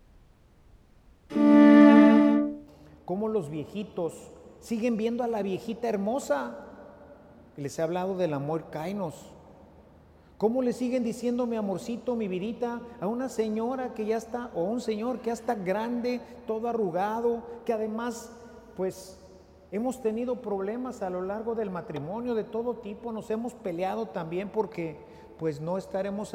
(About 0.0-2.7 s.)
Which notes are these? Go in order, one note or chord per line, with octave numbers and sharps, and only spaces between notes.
A3 D4